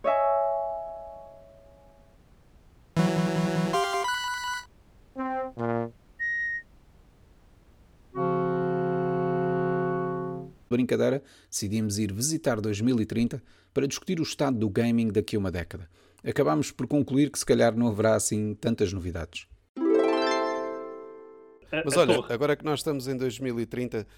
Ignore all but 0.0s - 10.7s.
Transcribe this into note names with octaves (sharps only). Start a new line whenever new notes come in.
C#5 D#5 E5 G#5
E3 F#3
G4 F5 C6
B5 F#6
C4
A#2
A#6
C#3 F3 C4 F#4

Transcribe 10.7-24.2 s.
brincadeira decidimos ir visitar 2030 para discutir o estado do gaming daqui a uma década. Acabámos por concluir que se calhar não haverá assim tantas novidades. Mas olha, agora que nós estamos em 2030,